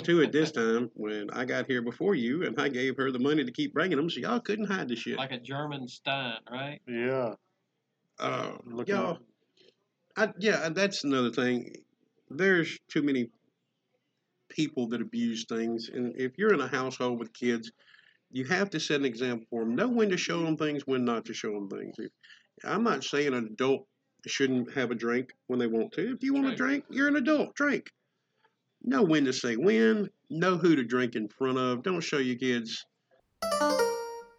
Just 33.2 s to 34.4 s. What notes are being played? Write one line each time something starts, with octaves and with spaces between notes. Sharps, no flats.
E5
D5
D4
C5
A#4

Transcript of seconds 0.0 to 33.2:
to it this time when I got here before you, and I gave her the money to keep bringing them, so y'all couldn't hide the shit. Like a German Stein, right? Yeah. Uh, Looking y'all. I, yeah, that's another thing. There's too many people that abuse things, and if you're in a household with kids, you have to set an example for them. Know when to show them things, when not to show them things. If- I'm not saying an adult shouldn't have a drink when they want to. If you want to drink, you're an adult. Drink. Know when to say when. Know who to drink in front of. Don't show your kids.